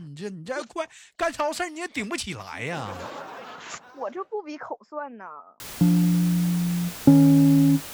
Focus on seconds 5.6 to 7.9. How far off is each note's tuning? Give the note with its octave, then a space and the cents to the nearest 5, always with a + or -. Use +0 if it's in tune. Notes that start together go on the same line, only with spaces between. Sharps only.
F3 +0 D4 +0
D#3 -5 C#4 +0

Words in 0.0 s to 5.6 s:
你这你这还会干超市你也顶不起来呀、我这不比口算呢，